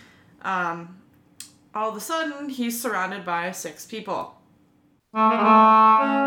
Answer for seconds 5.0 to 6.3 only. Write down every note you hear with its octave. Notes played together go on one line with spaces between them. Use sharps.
A3
A#3
G#3
A3
C#4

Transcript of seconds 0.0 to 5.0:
Um, all of a sudden, he's surrounded by six people